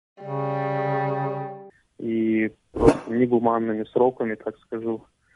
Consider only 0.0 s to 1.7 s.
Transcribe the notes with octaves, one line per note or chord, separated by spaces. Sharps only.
C#3 G3